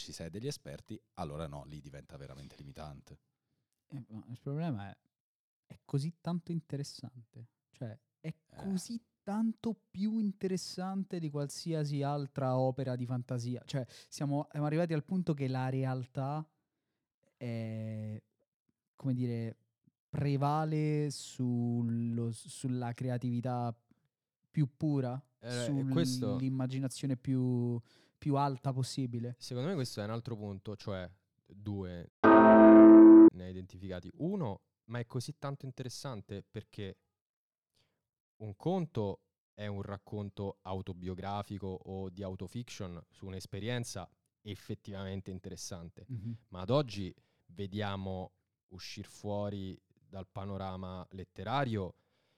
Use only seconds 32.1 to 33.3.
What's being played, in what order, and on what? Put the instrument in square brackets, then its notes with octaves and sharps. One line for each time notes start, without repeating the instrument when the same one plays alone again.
[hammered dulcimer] A2 C3 D#4